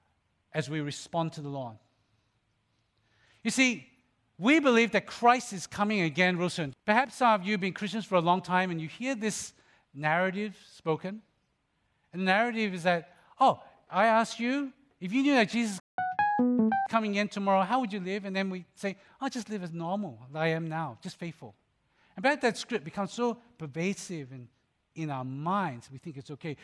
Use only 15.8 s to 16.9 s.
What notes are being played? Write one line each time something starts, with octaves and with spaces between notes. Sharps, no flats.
F#5
G#5
B3
A3
G5